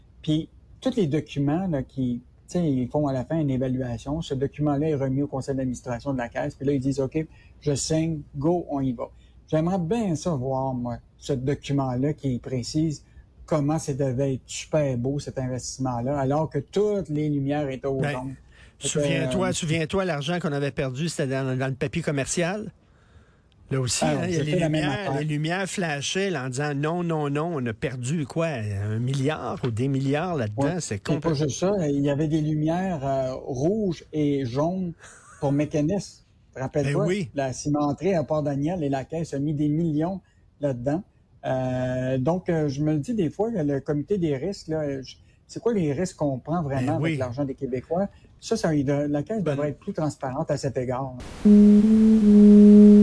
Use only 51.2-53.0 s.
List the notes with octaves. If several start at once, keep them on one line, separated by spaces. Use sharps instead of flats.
G#3
A3
G#3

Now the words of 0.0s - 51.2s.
puis tous les documents là, qui, ils font à la fin une évaluation. Ce document-là est remis au conseil d'administration de la caisse, puis là, ils disent, OK, je signe, go, on y va. J'aimerais bien ça voir, moi, ce document-là qui précise comment ça devait être super beau cet investissement-là, alors que toutes les lumières étaient au ben, Souviens-toi, euh, souviens-toi, l'argent qu'on avait perdu, c'était dans, le papier commercial. Là aussi, ah, hein, les lumières, les lumières flashaient en disant non, non, non, on a perdu quoi, un milliard ou des milliards là-dedans. c'est complètement... pas juste ça. Il y avait des lumières euh, rouges et jaunes pour mécanisme. Rappelle-toi, ben la cimenterie à Port-Daniel et la caisse a mis des millions là-dedans. Euh, donc, euh, je me le dis des fois, le comité des risques, là, c'est quoi les risques qu'on prend vraiment ben avec l'argent des Québécois? Ça, ça la Caisse devrait être plus transparente à cet égard.